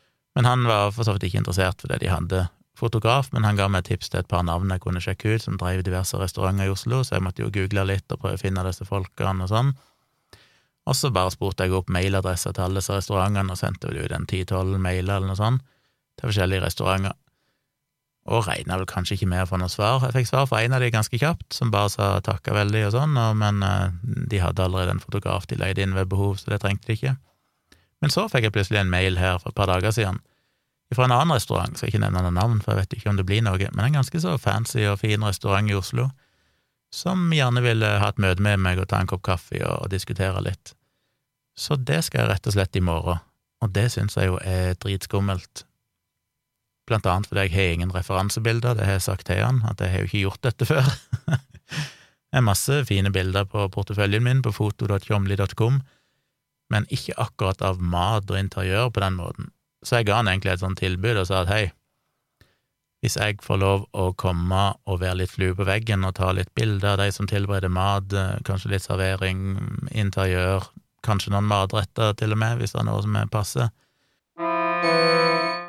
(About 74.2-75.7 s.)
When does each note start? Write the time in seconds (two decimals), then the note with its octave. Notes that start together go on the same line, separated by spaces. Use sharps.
74.39 F3 E4
74.83 E3 E4 C#7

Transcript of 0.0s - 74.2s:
Men han var for så vidt ikke interessert fordi de hadde fotograf, men han ga meg tips til et par navn jeg kunne sjekke ut, som drev diverse restauranter i Oslo, så jeg måtte jo google litt og prøve å finne disse folkene og sånn. Og så bare spurte jeg opp mailadresser til alle disse restaurantene, og sendte vel ut en ti-tolv mailer eller noe sånt til forskjellige restauranter og regna vel kanskje ikke med å få noe svar. Jeg fikk svar fra en av de ganske kjapt, som bare sa takka veldig og sånn, men eh, de hadde allerede en fotograf de leide inn ved behov, så det trengte de ikke. Men så fikk jeg plutselig en mail her for et par dager siden fra en annen restaurant, skal ikke nevne noe navn, for jeg vet ikke om det blir noe, men en ganske så fancy og fin restaurant i Oslo, som gjerne ville ha et møte med meg og ta en kopp kaffe og, og diskutere litt. Så det skal jeg rett og slett i morgen, og det syns jeg jo er dritskummelt blant annet fordi jeg har ingen referansebilder, det har jeg sagt til han, at jeg har jo ikke gjort dette før. det er masse fine bilder på porteføljen min på foto.tjomli.com, men ikke akkurat av mat og interiør på den måten. Så jeg ga han egentlig et sånt tilbud og sa at hei, hvis jeg får lov å komme og være litt flue på veggen og ta litt bilder av de som tilbereder mat, kanskje litt servering, interiør, kanskje noen matretter til og med, hvis det er noe som er passe,